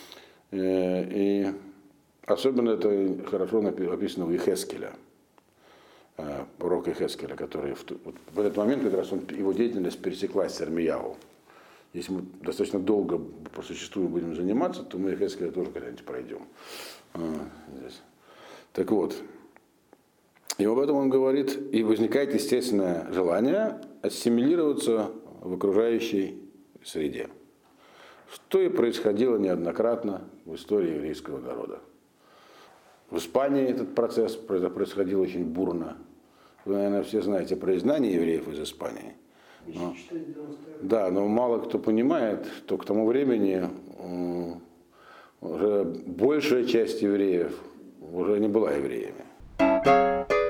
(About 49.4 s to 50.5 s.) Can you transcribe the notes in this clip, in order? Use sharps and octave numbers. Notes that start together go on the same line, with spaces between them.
G2 C#4 E4 A5
F#3 C4 G#4 C#5 D#5 F5
G#4 B4 D5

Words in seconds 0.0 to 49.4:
Э, и Особенно это хорошо описано у Ихескеля, э, пророка Ихескеля, который в, вот в этот момент как раз он, его деятельность пересеклась с Армияу. Если мы достаточно долго по существу будем заниматься, то мы Ихескеля тоже когда-нибудь пройдем. А, здесь. Так вот, и об этом он говорит, и возникает естественное желание ассимилироваться в окружающей среде. Что и происходило неоднократно в истории еврейского народа. В Испании этот процесс происходил очень бурно. Вы, наверное, все знаете про изгнание евреев из Испании. Но, да, но мало кто понимает, что к тому времени уже большая часть евреев уже не была евреями.